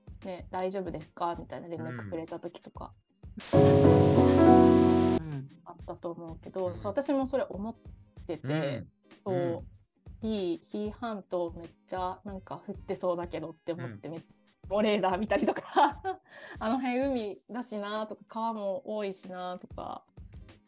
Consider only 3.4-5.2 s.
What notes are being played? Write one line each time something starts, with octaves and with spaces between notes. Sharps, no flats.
G#1 F#2 C#3 C#5
G#1 F#2 C#3 B4
F#2 F#3 B3
E4
F#3 B3 F#4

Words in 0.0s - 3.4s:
ね、大丈夫ですか？みたいな連絡くれた時とか